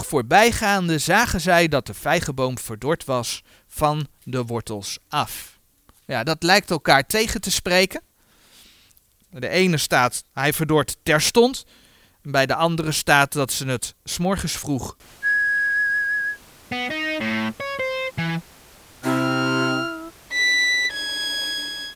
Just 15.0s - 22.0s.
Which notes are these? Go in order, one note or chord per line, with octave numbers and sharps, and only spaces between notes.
G#6
B3
D#4
A2
C#5
C5
E3
C3 E4 F6
B6
G#6